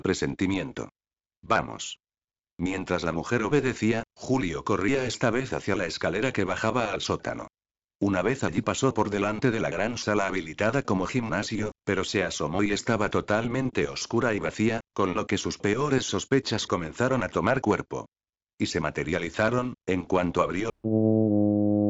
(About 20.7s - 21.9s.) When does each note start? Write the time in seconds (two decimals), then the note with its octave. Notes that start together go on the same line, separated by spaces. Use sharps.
20.84 A2
21.28 G#2